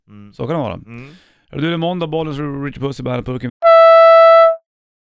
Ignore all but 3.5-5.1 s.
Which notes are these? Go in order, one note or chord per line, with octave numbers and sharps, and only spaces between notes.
E5